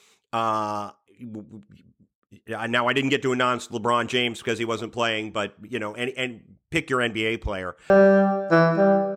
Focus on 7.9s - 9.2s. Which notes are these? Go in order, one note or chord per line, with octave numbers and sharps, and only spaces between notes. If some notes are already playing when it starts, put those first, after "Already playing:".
Already playing: G3
E3
G3